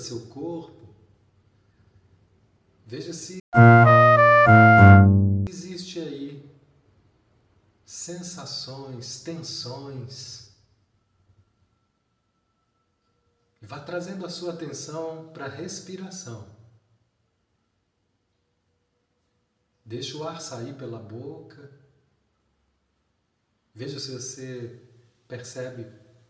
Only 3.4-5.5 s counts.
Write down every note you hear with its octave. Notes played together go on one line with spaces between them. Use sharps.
A#2 F5
D#5
D5
A2 F5
G2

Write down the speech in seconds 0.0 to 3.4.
seu corpo. Veja se